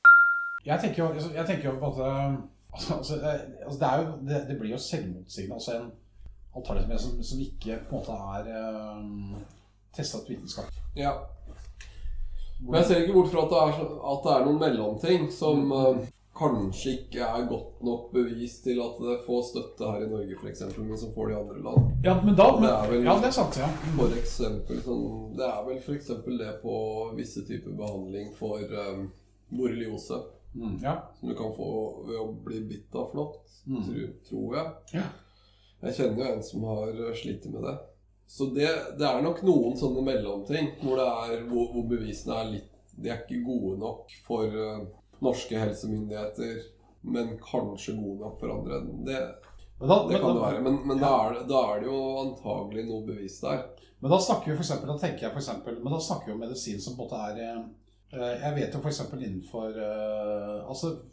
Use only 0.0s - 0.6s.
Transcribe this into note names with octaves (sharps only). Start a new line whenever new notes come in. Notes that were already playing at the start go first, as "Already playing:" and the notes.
F6